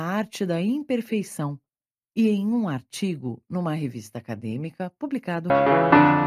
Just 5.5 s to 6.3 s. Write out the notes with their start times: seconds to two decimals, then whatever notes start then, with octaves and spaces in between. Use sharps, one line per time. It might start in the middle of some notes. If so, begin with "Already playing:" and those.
Already playing: C#2 C#4
5.66 C#3 E3
5.92 F2 D3 D4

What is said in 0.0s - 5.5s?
Arte da Imperfeição e em um artigo numa revista acadêmica publicado